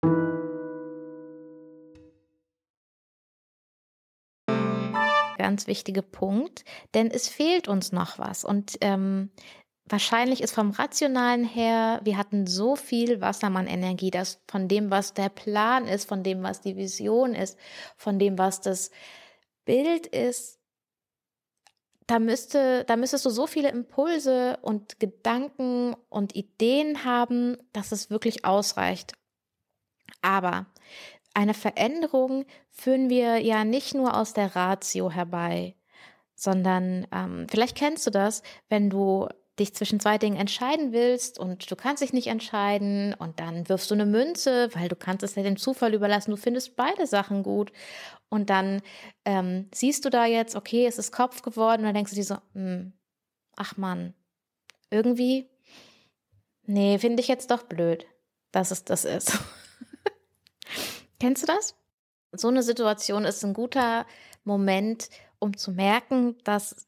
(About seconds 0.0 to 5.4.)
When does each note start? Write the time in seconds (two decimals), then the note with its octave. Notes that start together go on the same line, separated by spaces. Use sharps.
0.03 E3 D#4 B4
4.48 C3 G3 A3
4.94 D5 A5 B5 E6 A6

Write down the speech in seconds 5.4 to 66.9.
ganz wichtige Punkt, denn es fehlt uns noch was. Und ähm, wahrscheinlich ist vom Rationalen her, wir hatten so viel Wassermann-Energie, dass von dem, was der Plan ist, von dem, was die Vision ist, von dem, was das Bild ist, da müsste, da müsstest du so viele Impulse und Gedanken und Ideen haben, dass es wirklich ausreicht. Aber eine Veränderung führen wir ja nicht nur aus der Ratio herbei, sondern ähm, vielleicht kennst du das, wenn du dich zwischen zwei Dingen entscheiden willst und du kannst dich nicht entscheiden und dann wirfst du eine Münze, weil du kannst es ja dem Zufall überlassen, du findest beide Sachen gut und dann ähm, siehst du da jetzt, okay, es ist Kopf geworden und dann denkst du dir so, hm, ach man, irgendwie, nee, finde ich jetzt doch blöd, dass es das ist. Kennst du das? So eine Situation ist ein guter Moment, um zu merken, dass